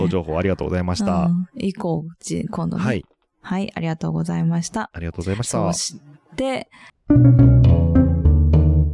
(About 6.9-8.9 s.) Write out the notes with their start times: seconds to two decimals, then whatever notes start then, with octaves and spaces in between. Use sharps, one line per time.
7.09 C2 D4
7.15 B2
7.24 C#4
7.39 C2 B2 C#4
7.68 E2 C#3
7.95 E2 C4
7.98 C#3
8.25 D#2 D3
8.53 D#2 D3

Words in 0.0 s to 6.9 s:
カット情報ありがとうございました。うん。行こう、じ今度ね。はい。はい、ありがとうございました。ありがとうございました。そして、